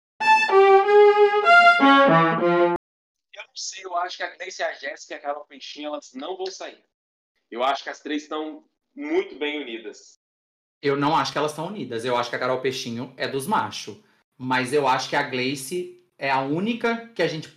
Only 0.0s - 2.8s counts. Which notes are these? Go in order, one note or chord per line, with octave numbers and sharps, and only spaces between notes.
A5
G4
G#4
F5
C#4
E3
F3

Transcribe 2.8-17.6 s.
eu não sei, eu acho que a Gleice, a Jéssica e a Carol Peixinho, elas não vão sair. Eu acho que as três estão muito bem unidas. Eu não acho que elas estão unidas. Eu acho que a Carol Peixinho é dos machos. Mas eu acho que a Gleice é a única que a gente.